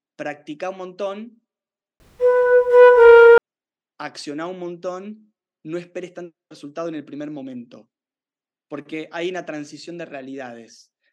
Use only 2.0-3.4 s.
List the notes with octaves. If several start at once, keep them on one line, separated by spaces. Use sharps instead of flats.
B4
B4
A#4